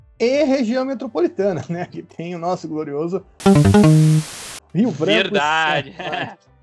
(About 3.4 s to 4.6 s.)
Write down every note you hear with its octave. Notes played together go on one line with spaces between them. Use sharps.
G3
D3
G2
G#3
D#3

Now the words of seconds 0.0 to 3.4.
e região metropolitana, né? Que tem o nosso glorioso